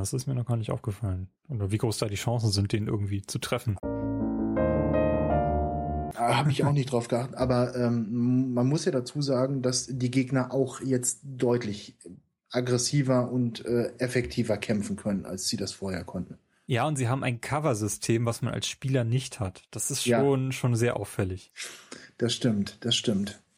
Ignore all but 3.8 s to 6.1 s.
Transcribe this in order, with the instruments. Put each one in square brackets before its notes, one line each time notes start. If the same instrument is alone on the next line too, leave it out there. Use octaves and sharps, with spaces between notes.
[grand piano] A1 A#4 D5
A1
A2
A2
D#2 C5 D#5
D3
D3 C5 D#5
D#2
D2 D5 F5
D2
D2
D2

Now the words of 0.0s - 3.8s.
Das ist mir noch gar nicht aufgefallen. Oder wie groß da die Chancen sind, den irgendwie zu treffen.